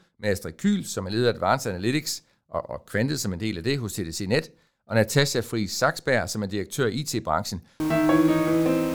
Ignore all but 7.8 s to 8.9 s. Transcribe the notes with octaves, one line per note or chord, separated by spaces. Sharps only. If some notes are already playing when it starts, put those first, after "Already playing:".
Already playing: D#3
D#3 E5
E3 C#5
D#4
E3
C4